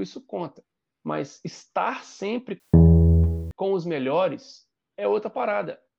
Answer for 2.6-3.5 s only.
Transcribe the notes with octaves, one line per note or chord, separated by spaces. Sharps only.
E2